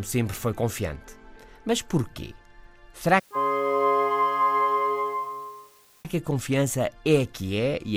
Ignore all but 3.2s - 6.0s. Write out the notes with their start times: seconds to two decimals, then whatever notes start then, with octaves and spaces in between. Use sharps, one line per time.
3.34 C#3 G#4 C6